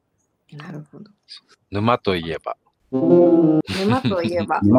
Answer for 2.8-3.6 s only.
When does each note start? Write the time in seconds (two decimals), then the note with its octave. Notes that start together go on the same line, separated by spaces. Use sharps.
2.93 C3
3.02 E3
3.10 F3
3.21 F3
3.25 E3
3.41 D#3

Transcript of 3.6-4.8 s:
沼といえば、